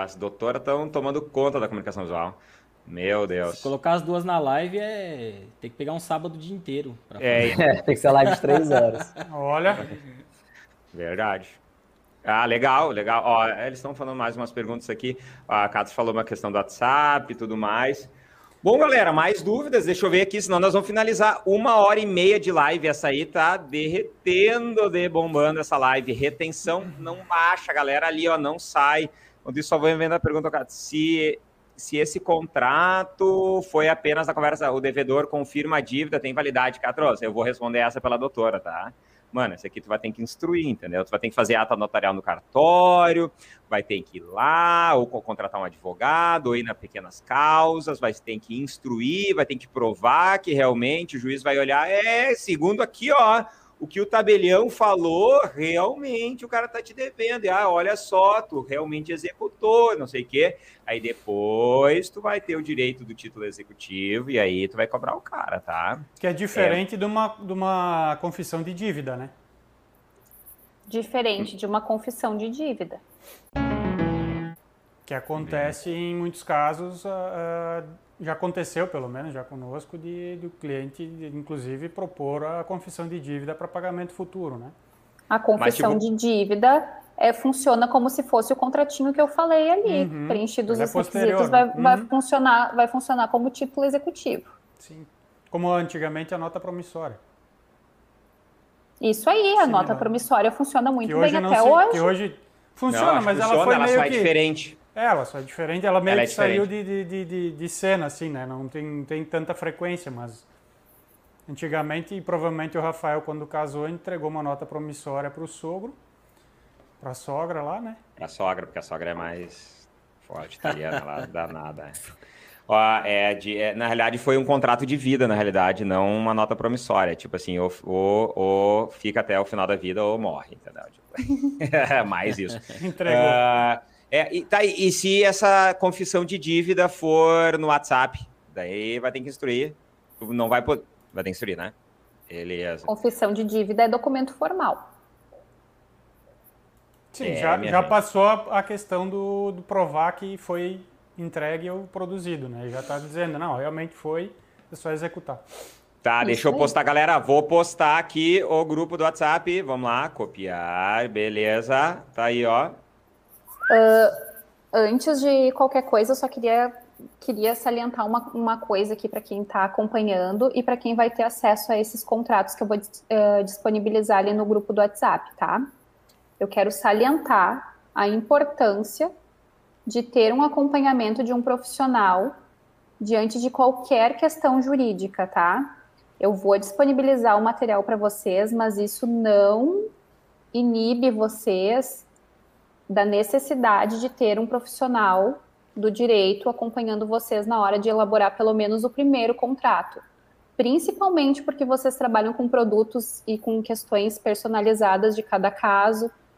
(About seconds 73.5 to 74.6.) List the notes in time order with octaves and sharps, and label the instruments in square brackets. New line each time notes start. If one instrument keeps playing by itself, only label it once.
[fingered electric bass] C#2 B2 A3 [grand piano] C#4
[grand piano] G#3
F#3
[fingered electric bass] C#2 B2 A3 [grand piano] E3